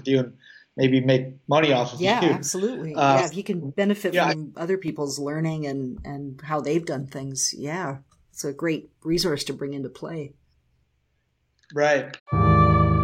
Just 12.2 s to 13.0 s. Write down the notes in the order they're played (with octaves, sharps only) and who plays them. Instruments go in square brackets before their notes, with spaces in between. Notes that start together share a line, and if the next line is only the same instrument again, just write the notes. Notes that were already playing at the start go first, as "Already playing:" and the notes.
[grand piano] D#2 G#2 E3 [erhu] D5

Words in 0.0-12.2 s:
with you and maybe make money off of yeah, you. Yeah, absolutely. Uh, yeah, if you can benefit yeah, from I, other people's learning and and how they've done things, yeah, it's a great resource to bring into play. Right.